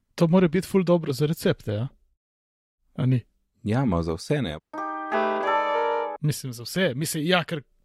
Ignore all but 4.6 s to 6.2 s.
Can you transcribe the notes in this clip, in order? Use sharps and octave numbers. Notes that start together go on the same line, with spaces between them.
D#4 G4
A3 G4 G#4 B4
G#4 A4 D5
A#4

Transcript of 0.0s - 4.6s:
To mora biti ful dobro za recepte. Ja? A ni? Ja, ima za vse ne.